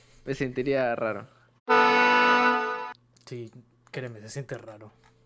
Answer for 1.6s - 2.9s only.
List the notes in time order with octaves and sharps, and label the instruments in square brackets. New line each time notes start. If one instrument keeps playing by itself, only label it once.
[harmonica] B3 A4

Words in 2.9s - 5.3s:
Sí, créeme, se siente raro.